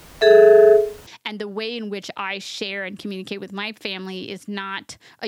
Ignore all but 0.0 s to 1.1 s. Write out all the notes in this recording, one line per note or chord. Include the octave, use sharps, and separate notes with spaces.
G#4 A4 E5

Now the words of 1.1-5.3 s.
And the way in which I share and communicate with my family is not a